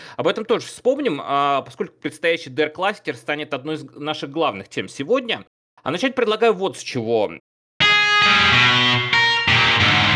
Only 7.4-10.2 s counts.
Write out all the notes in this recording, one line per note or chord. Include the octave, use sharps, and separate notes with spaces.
G#4
G3 G#4
B2
A#4
A#2 G4
G#2 D3